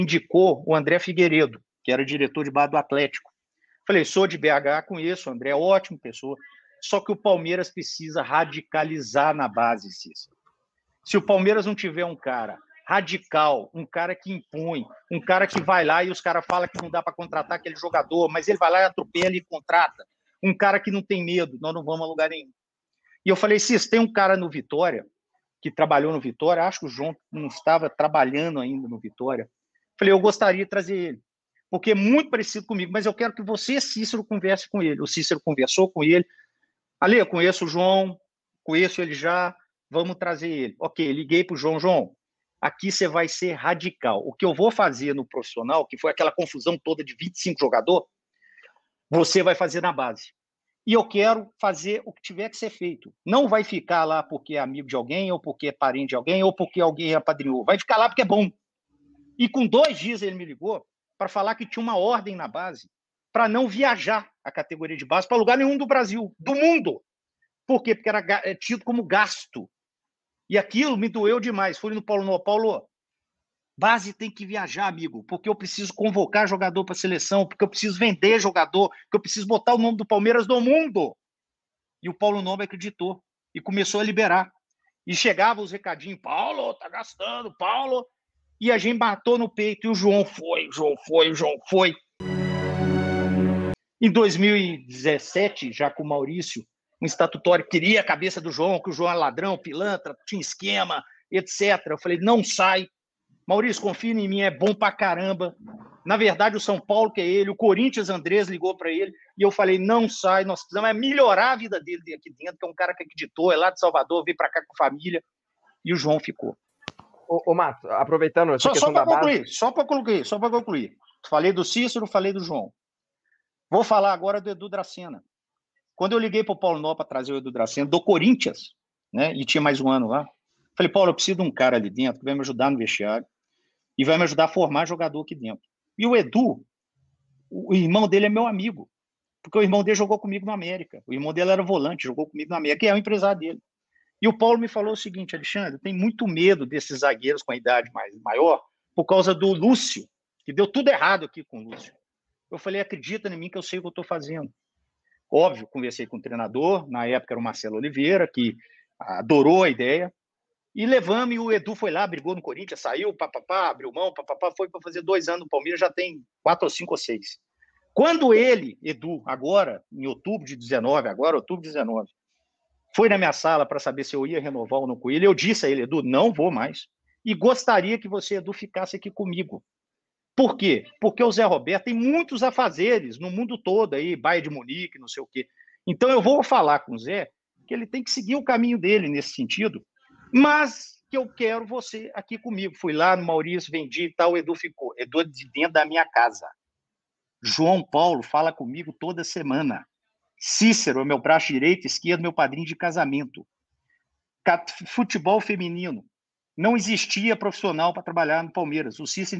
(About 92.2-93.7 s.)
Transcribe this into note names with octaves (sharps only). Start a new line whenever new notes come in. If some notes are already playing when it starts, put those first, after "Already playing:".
Already playing: F#2 D3 F#3 B5
F#5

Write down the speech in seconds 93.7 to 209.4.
Em 2017, já com o Maurício, um estatutório queria a cabeça do João, que o João é ladrão, pilantra, tinha esquema, etc. Eu falei, não sai. Maurício, confia em mim, é bom pra caramba. Na verdade, o São Paulo que é ele, o Corinthians Andrés ligou para ele, e eu falei, não sai, nós precisamos é melhorar a vida dele aqui dentro, que é um cara que acreditou, é lá de Salvador, veio para cá com a família, e o João ficou. Ô, ô Mato, aproveitando essa só, só para concluir, base... só para concluir, só para concluir. Falei do Cícero, falei do João. Vou falar agora do Edu Dracena. Quando eu liguei para o Paulo Nó para trazer o Edu Dracena, do Corinthians, né, e tinha mais um ano lá, falei, Paulo, eu preciso de um cara ali dentro que vai me ajudar no vestiário e vai me ajudar a formar jogador aqui dentro. E o Edu, o irmão dele é meu amigo, porque o irmão dele jogou comigo no América. O irmão dele era volante, jogou comigo no América, que é o empresário dele. E o Paulo me falou o seguinte, Alexandre, tem muito medo desses zagueiros com a idade mais maior por causa do Lúcio, que deu tudo errado aqui com o Lúcio. Eu falei, acredita em mim que eu sei o que eu estou fazendo. Óbvio, conversei com o treinador, na época era o Marcelo Oliveira, que adorou a ideia, e levamos, e o Edu foi lá, brigou no Corinthians, saiu, papapá, abriu mão, papapá, foi para fazer dois anos no Palmeiras, já tem quatro ou cinco ou seis. Quando ele, Edu, agora, em outubro de 19, agora, outubro de 19, foi na minha sala para saber se eu ia renovar ou não com ele, eu disse a ele, Edu, não vou mais. E gostaria que você, Edu, ficasse aqui comigo. Por quê? Porque o Zé Roberto tem muitos afazeres no mundo todo aí, Baia de Munique, não sei o quê. Então eu vou falar com o Zé que ele tem que seguir o caminho dele nesse sentido, mas que eu quero você aqui comigo. Fui lá no Maurício, vendi e tal, o Edu ficou. Edu é de dentro da minha casa. João Paulo fala comigo toda semana. Cícero é meu braço direito, esquerdo, meu padrinho de casamento. Futebol feminino. Não existia profissional para trabalhar no Palmeiras. O Cícero